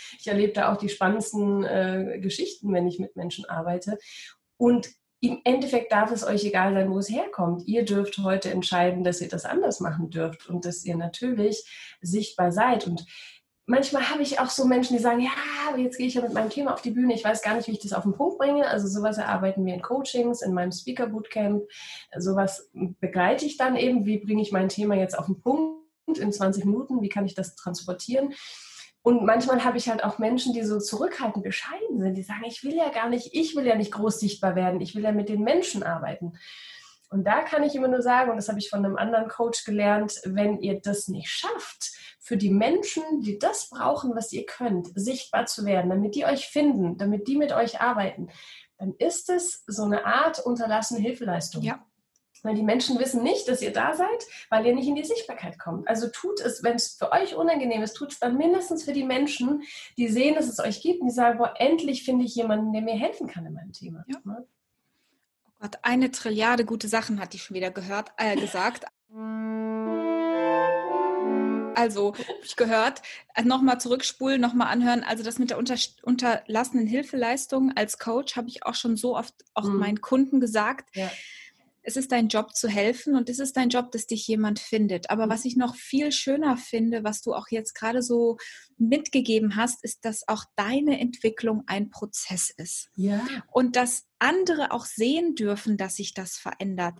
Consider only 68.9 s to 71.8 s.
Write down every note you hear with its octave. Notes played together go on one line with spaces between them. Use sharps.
A3
E4
E3 C5 A5
D4 F4 F#4
A3 C#4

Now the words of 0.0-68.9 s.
ich erlebe da auch die spannendsten äh, Geschichten, wenn ich mit Menschen arbeite. Und im Endeffekt darf es euch egal sein, wo es herkommt. Ihr dürft heute entscheiden, dass ihr das anders machen dürft und dass ihr natürlich sichtbar seid. Und manchmal habe ich auch so Menschen, die sagen, ja, aber jetzt gehe ich ja mit meinem Thema auf die Bühne, ich weiß gar nicht, wie ich das auf den Punkt bringe. Also sowas erarbeiten wir in Coachings, in meinem Speaker Bootcamp. Sowas begleite ich dann eben, wie bringe ich mein Thema jetzt auf den Punkt in 20 Minuten, wie kann ich das transportieren. Und manchmal habe ich halt auch Menschen, die so zurückhaltend bescheiden sind, die sagen, ich will ja gar nicht, ich will ja nicht groß sichtbar werden, ich will ja mit den Menschen arbeiten. Und da kann ich immer nur sagen, und das habe ich von einem anderen Coach gelernt, wenn ihr das nicht schafft, für die Menschen, die das brauchen, was ihr könnt, sichtbar zu werden, damit die euch finden, damit die mit euch arbeiten, dann ist es so eine Art unterlassene Hilfeleistung. Ja. Weil die Menschen wissen nicht, dass ihr da seid, weil ihr nicht in die Sichtbarkeit kommt. Also tut es, wenn es für euch unangenehm ist, tut es dann mindestens für die Menschen, die sehen, dass es euch gibt und die sagen, boah, endlich finde ich jemanden, der mir helfen kann in meinem Thema. Ja. Gott, eine Trilliarde gute Sachen hat die schon wieder gehört, äh, gesagt.